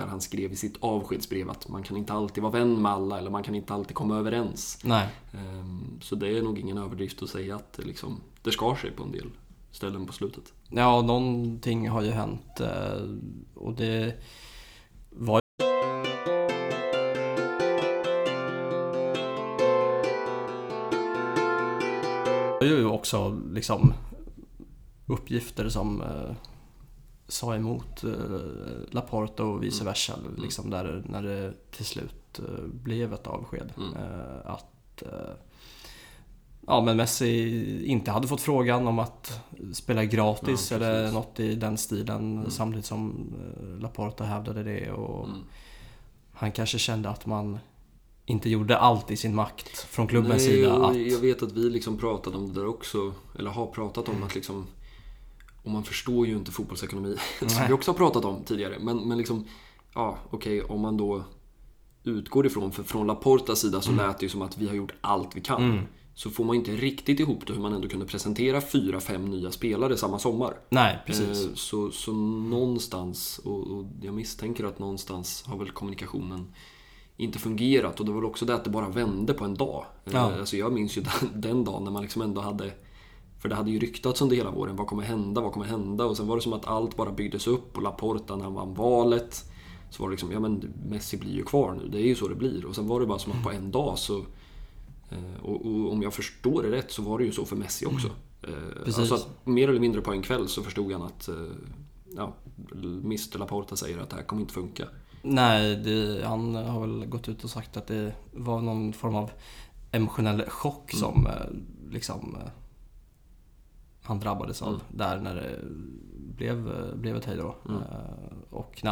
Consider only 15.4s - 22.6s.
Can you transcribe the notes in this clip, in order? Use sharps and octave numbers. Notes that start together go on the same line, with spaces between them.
B3 C5 E5
C3
B3 B4 D5
F3
C3 A4 C5
B3 C5 E5
C3 D5 F5
C3 A4 C5
B3 F4 A4
F3 G4 B4
F3 B4 D5 E5
F3 C5 E5
C3 D5 F5
F3
F3
C3
A3 C5 E5
A3
B2 A4 C5
A3
A3 G4 B4
B2
B2
A3
A3 F4 A4
B2
B2 F4 A4
B2
B2 G4 B4
B2 G4 B4
B2 A4 C5